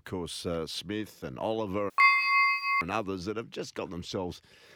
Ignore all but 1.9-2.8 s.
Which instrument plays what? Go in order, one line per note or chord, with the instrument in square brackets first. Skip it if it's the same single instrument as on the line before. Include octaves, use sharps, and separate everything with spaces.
[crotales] C#6 C7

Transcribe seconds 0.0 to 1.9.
course, uh, Smith and Oliver